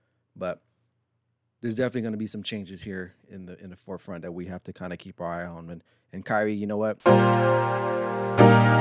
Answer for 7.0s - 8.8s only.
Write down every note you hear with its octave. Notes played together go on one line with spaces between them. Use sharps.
A#2 G3 A#3 F4 C5
A#2 G3 A#3 D#4 A#4